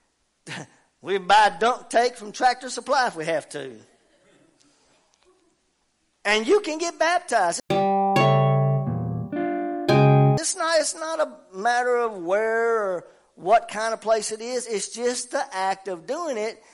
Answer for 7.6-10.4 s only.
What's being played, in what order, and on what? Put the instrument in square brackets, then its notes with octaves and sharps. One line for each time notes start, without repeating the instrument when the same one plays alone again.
[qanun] G3
[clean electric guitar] C#3 A4 E5 [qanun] C#5 C#6
[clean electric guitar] E2 A#2
D4 F4
[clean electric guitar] C#3 F#4 [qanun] G#3 G5 G#5